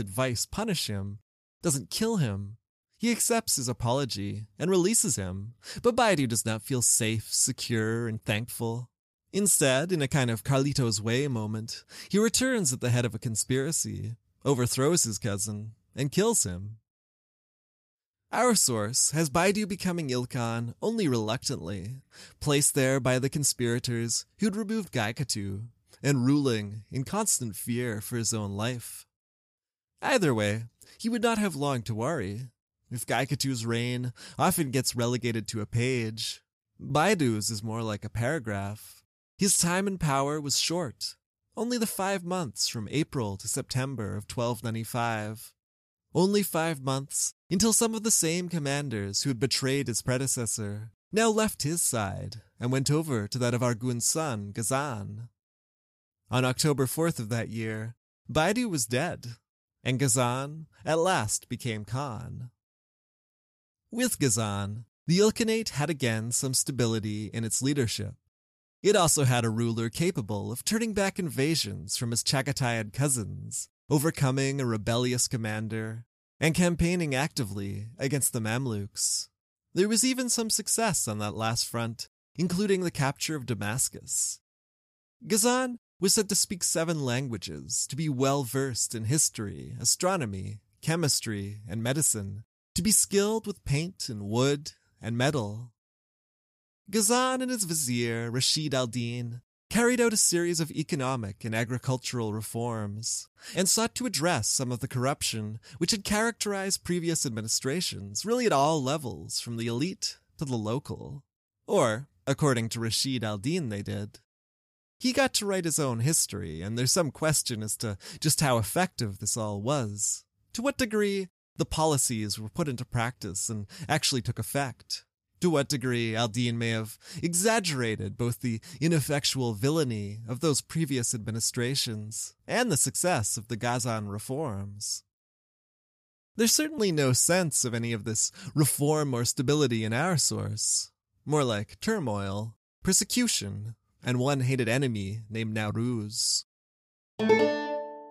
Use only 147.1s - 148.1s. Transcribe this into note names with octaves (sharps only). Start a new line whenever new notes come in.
A3
A4
D4